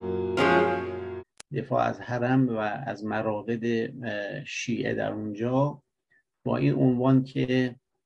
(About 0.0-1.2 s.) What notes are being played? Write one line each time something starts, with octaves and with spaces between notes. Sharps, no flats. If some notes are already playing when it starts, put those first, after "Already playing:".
Already playing: F#2 A#2 F#3 A#3
F3 G#3 C#4 F4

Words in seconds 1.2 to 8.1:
دفاع از حرم و از مراقد شیعه در اونجا با این عنوان که